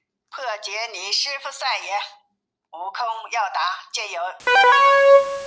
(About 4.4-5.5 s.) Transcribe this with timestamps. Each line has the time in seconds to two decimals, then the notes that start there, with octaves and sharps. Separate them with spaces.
4.47 B4
4.55 G5
4.64 B4
4.72 C#5